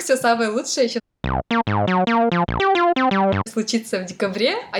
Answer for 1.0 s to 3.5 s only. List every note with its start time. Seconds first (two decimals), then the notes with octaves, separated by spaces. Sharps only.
1.24 C2
1.51 A#3
1.67 G#2
1.87 F#3
2.07 A#3
2.32 F3
2.48 A#1
2.60 G4
2.75 F4
2.96 C4
3.11 G3
3.32 G2